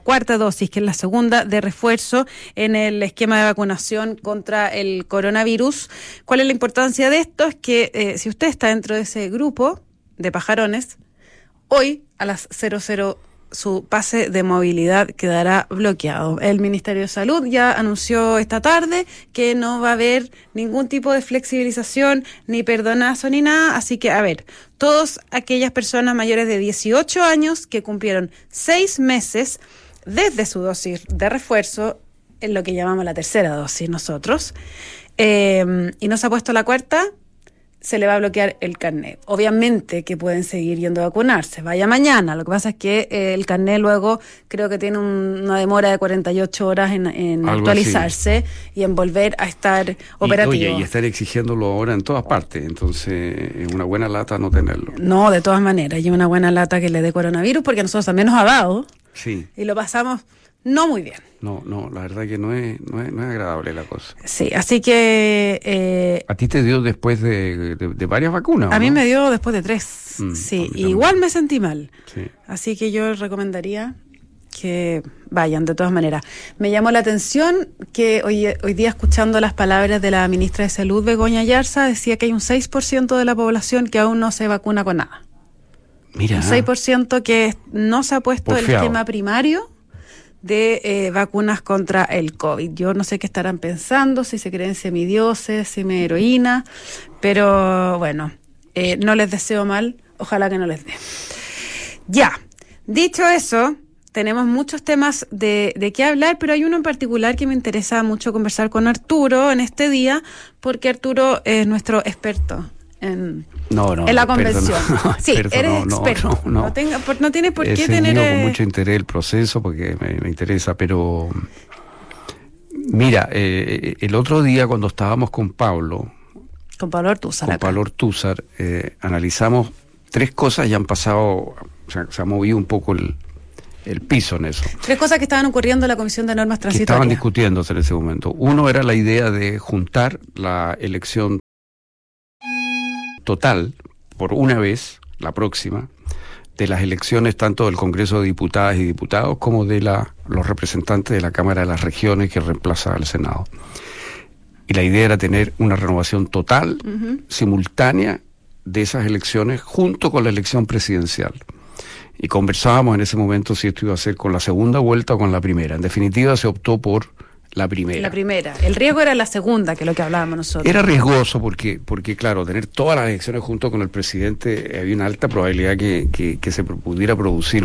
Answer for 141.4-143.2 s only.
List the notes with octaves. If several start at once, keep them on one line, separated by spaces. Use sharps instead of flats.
B3 G#5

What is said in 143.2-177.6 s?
total por una vez, la próxima, de las elecciones tanto del Congreso de Diputadas y Diputados como de la, los representantes de la Cámara de las Regiones que reemplaza al Senado. Y la idea era tener una renovación total, simultánea, de esas elecciones junto con la elección presidencial. Y conversábamos en ese momento si esto iba a ser con la segunda vuelta o con la primera. En definitiva, se optó por la primera. La primera. El riesgo era la segunda, que es lo que hablábamos nosotros. Era riesgoso porque, porque, claro, tener todas las elecciones junto con el presidente, eh, había una alta probabilidad que, que, que se pudiera producir